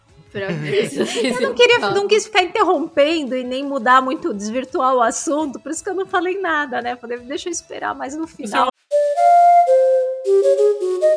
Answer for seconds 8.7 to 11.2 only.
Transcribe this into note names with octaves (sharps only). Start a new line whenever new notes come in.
D5
F5
C5
G4
C#5
G#4
F#4
D#5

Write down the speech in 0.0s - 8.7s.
Eu não queria, não quis ficar interrompendo e nem mudar muito, desvirtuar o assunto, por isso que eu não falei nada, né? Falei, deixa eu esperar mais no Você é final.